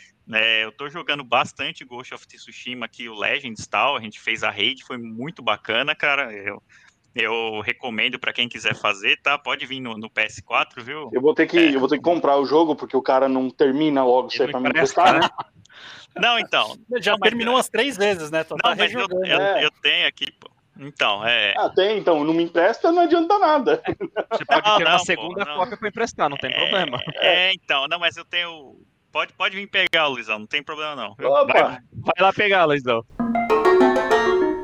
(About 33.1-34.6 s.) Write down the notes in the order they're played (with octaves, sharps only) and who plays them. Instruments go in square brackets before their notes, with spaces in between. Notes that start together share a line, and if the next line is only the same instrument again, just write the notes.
[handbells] A#3
F5
[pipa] D#3 [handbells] A4
[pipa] A#3 [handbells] F#4
[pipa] A3 [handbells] C4
[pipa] A3 [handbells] C5
[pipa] A#3 [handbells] A4
[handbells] F#4
D#4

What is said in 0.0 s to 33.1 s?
É, eu tô jogando bastante Ghost of Tsushima aqui, o Legends tal, a gente fez a raid, foi muito bacana, cara. Eu, eu recomendo para quem quiser fazer, tá? Pode vir no, no, PS4, viu? Eu vou ter que, é. eu vou ter que comprar o jogo porque o cara não termina logo aí para me testar, né? Não, então. Já não, terminou umas três vezes, né? Tô não, tá mas eu, eu, é. eu, tenho aqui, pô. Então, é. Ah, tem, então, não me empresta, não adianta nada. Você pode ter uma segunda pô, cópia para emprestar, não tem é, problema. É, então, não, mas eu tenho Pode, pode vir pegar, Luizão, não tem problema não. Opa, vai, vai lá pegar, Luizão.